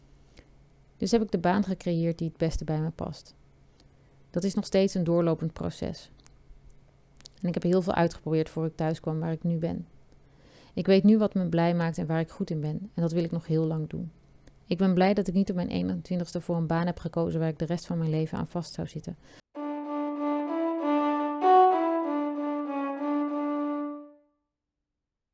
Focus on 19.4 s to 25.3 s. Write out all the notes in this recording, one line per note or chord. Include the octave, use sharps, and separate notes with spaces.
D4
D4
D4
E4
D4
F#4
E4
D4
D4
C#4
D4
D4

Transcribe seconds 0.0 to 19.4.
Dus heb ik de baan gecreëerd die het beste bij me past. Dat is nog steeds een doorlopend proces. En ik heb heel veel uitgeprobeerd voor ik thuis kwam waar ik nu ben. Ik weet nu wat me blij maakt en waar ik goed in ben, en dat wil ik nog heel lang doen. Ik ben blij dat ik niet op mijn 21ste voor een baan heb gekozen waar ik de rest van mijn leven aan vast zou zitten,